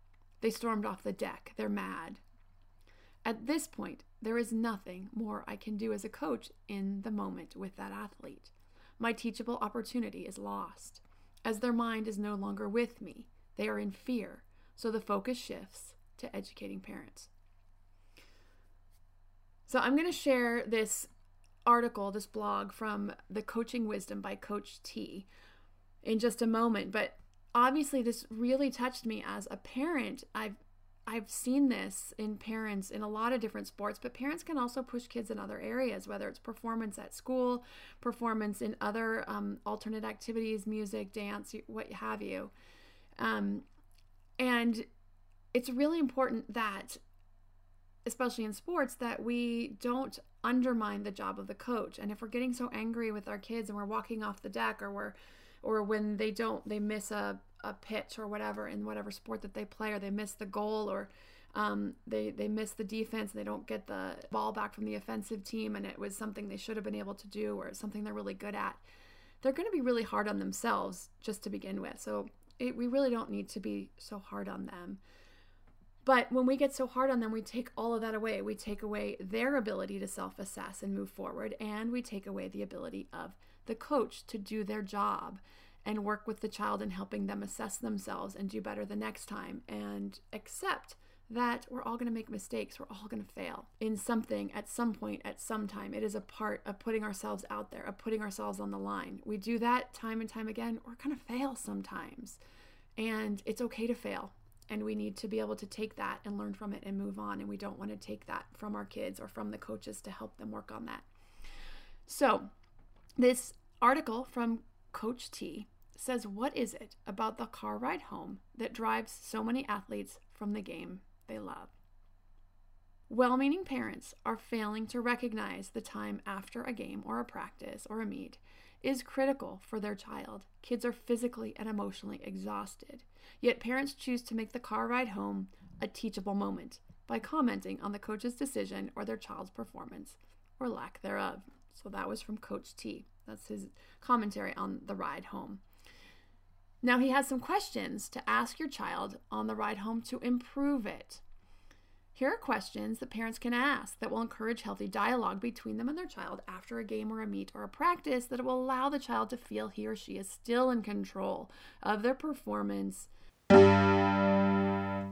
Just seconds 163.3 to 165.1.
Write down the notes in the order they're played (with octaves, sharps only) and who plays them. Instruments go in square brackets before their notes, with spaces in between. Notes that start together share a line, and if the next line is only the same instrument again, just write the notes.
[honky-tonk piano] G2 G3